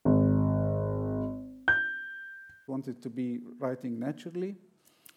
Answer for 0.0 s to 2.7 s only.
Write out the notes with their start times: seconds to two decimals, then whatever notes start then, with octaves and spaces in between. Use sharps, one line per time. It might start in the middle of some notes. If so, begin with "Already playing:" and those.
0.05 G#1
1.68 G6